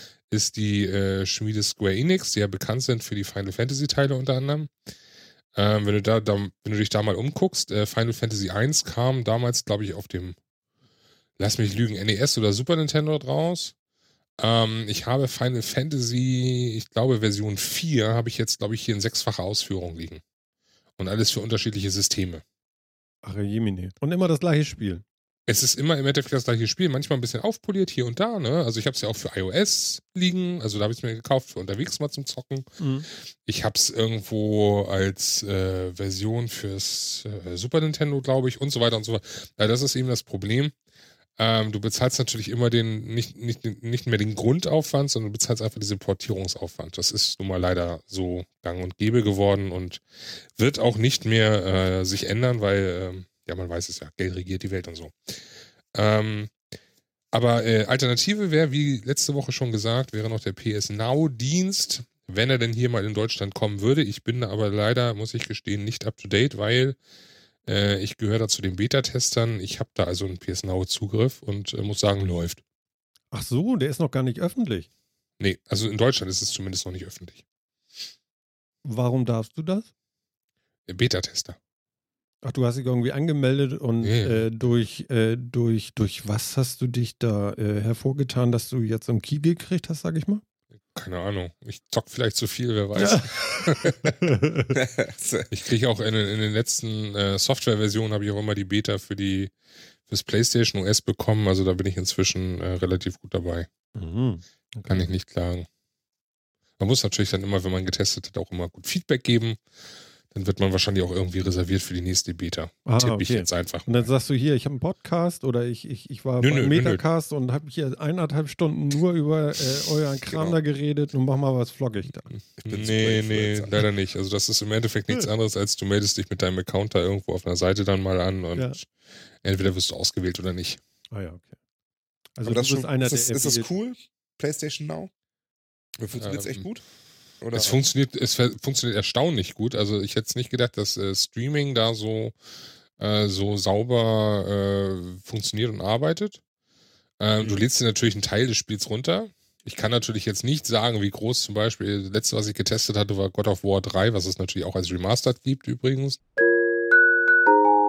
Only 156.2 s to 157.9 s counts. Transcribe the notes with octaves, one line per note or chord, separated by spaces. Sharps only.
F4 A#4 C#5 G#6
F#6
F#6
D#4 G#4 C5 A#5
G#5